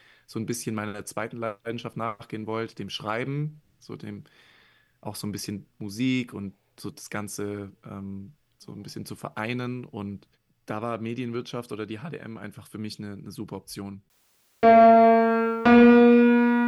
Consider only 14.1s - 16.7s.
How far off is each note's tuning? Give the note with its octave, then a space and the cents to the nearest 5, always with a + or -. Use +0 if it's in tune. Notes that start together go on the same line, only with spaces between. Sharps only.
A#3 -45
A#3 +45